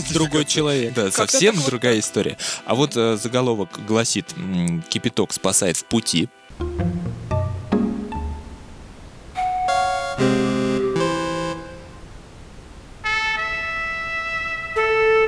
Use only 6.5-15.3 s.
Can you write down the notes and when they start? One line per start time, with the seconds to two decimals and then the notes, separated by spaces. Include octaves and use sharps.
6.60 D#2 F4
6.79 G2 E3 F3
7.06 A#2
7.31 F#2 B2 D#5 A5 D6
7.72 G3 G#3 A#3 C#4 F4 G#4
8.12 D2 A5
9.36 F#5
9.68 C#5 F5
10.18 C3 G#3 C4 G4
10.96 E3 C5
13.05 A4
13.37 E5
14.76 A4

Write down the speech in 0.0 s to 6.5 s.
Другой человек. Да, совсем другая история. А вот э, заголовок гласит «Кипяток спасает в пути».